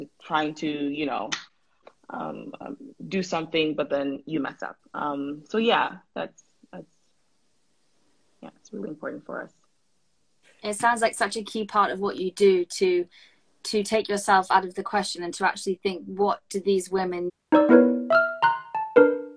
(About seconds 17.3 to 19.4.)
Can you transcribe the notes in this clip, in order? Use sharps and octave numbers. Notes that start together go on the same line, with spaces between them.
D#4 C5 D5 E6
B3 E4 A#4 B4 C#5
E5 E6 F6
A#5 C6 F#6
A5
D4 A#4 B4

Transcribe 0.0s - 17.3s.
trying to, you know, um, um, do something, but then you mess up. Um, so yeah, that's that's yeah, it's really important for us. It sounds like such a key part of what you do to to take yourself out of the question and to actually think what do these women